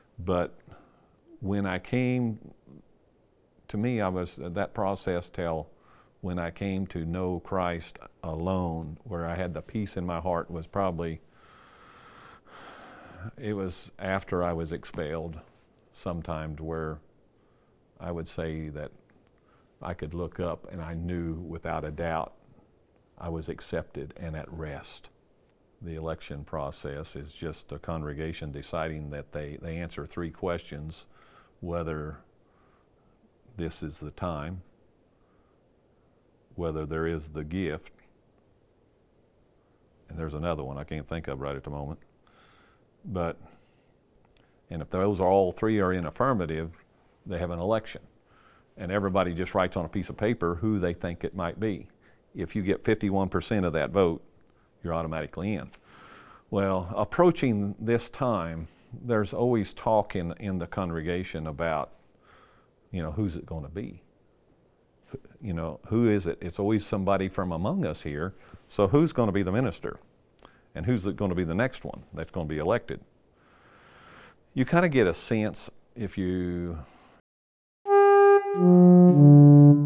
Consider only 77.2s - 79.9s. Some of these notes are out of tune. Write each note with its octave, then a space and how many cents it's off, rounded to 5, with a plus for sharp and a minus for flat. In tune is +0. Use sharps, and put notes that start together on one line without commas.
G4 +40
F3 +40
D3 -25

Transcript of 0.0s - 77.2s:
But when I came, to me, I was that process till when I came to know Christ alone, where I had the peace in my heart, was probably, it was after I was expelled sometime to where I would say that I could look up and I knew without a doubt I was accepted and at rest. The election process is just a congregation deciding that they, they answer three questions whether this is the time, whether there is the gift, and there's another one I can't think of right at the moment. But, and if those are all three are in affirmative, they have an election. And everybody just writes on a piece of paper who they think it might be. If you get 51% of that vote, you're automatically in. Well, approaching this time, there's always talk in, in the congregation about, you know, who's it going to be? You know, who is it? It's always somebody from among us here. So who's going to be the minister? And who's going to be the next one that's going to be elected? You kind of get a sense if you,